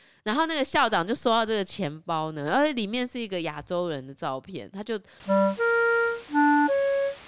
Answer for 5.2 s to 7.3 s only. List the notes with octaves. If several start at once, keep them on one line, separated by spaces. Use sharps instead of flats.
G3
A#4
D4
C#5